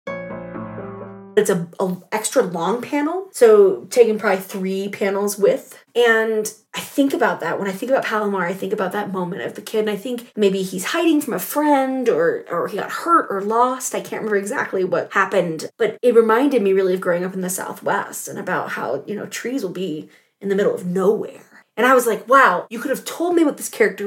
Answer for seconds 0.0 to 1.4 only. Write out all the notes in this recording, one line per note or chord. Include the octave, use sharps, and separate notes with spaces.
A#1 C#5
A#1
A2
G3
G3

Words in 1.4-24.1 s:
it's a, a extra long panel, so taking probably three panels width. And I think about that when I think about Palomar. I think about that moment of the kid, and I think maybe he's hiding from a friend, or or he got hurt or lost. I can't remember exactly what happened, but it reminded me really of growing up in the Southwest and about how you know trees will be in the middle of nowhere. And I was like, wow, you could have told me what this character